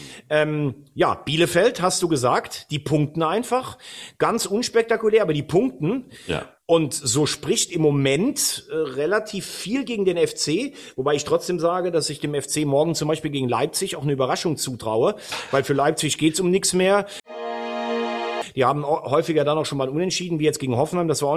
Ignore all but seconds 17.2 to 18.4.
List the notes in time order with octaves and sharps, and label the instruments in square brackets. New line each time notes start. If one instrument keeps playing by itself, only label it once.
[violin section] A#3 F4 G#4 D#5